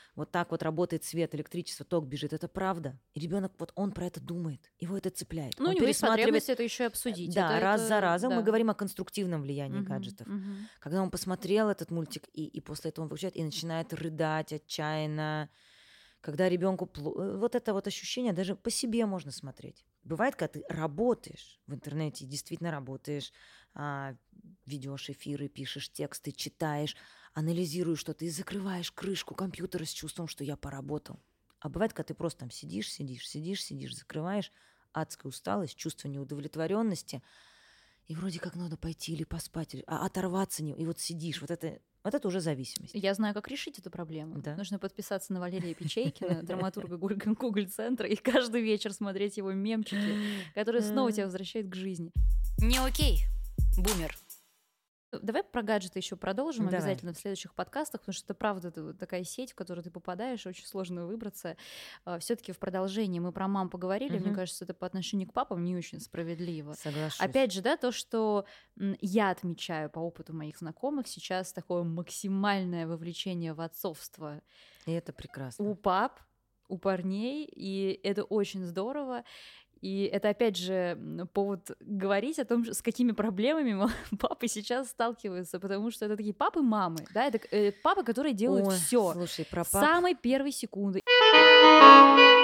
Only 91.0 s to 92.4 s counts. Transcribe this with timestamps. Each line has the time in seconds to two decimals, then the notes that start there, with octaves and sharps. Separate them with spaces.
91.09 B4
91.21 A4
91.33 D#4 B4
91.62 D#4
91.81 A3 C#4
92.17 B4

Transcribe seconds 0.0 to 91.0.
вот так вот работает свет, электричество, ток бежит. Это правда. И ребенок, вот он про это думает, его это цепляет. Ну, он у него есть это еще обсудить. Да, это, раз это, за разом да. мы говорим о конструктивном влиянии Мгм, гаджетов. мгм. Когда он посмотрел этот мультик, и, и после этого он выключает и начинает рыдать отчаянно, когда ребенку вот это вот ощущение даже по себе можно смотреть. Бывает, когда ты работаешь в интернете, действительно работаешь, а, ведешь эфиры, пишешь тексты, читаешь, анализируешь что-то и закрываешь крышку компьютера с чувством, что я поработал. А бывает, когда ты просто там сидишь, сидишь, сидишь, сидишь, закрываешь, адская усталость, чувство неудовлетворенности, и вроде как надо пойти или поспать, или, а оторваться не, и вот сидишь, вот это вот это уже зависимость. Я знаю, как решить эту проблему. Да. Нужно подписаться на Валерия Печейкина, драматурга Google-центра, и каждый вечер смотреть его мемчики, которые снова тебя возвращают к жизни. Не окей, бумер. Давай про гаджеты еще продолжим Давай. обязательно в следующих подкастах, потому что это правда такая сеть, в которую ты попадаешь, очень сложно выбраться. Все-таки в продолжении мы про мам поговорили, Мгм. мне кажется, это по отношению к папам не очень справедливо. Соглашусь. Опять же, да, то, что я отмечаю по опыту моих знакомых, сейчас такое максимальное вовлечение в отцовство И это прекрасно. у пап, у парней, и это очень здорово. И это, опять же, повод говорить о том, с какими проблемами ма- папы сейчас сталкиваются, потому что это такие папы-мамы, да, это э, папы, которые делают все. Слушай, про пап- самой первой секунды.